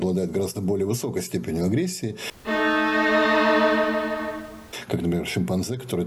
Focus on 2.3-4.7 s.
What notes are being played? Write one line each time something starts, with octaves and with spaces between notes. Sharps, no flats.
A3 D#4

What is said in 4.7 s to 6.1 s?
как, например, шимпанзе, которые